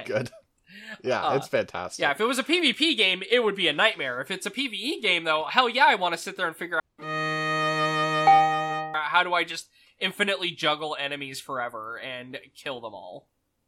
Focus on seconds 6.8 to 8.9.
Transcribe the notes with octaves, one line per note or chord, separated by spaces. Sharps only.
D#3 D#5
G5